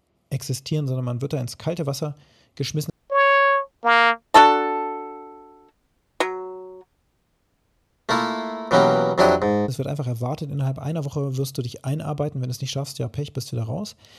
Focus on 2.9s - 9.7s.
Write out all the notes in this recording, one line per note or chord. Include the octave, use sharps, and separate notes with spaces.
C#5
A#3
D4 F#4 A4 A5
F#3
A3 A#3 E4 F4
B2 E3 F#3 A#3 C#4 G4
F2 F#3 D4 E4 G4 D#6
G#2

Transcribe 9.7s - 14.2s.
Es wird einfach erwartet, innerhalb einer Woche wirst du dich einarbeiten. Wenn du es nicht schaffst, ja, Pech, bist du wieder raus.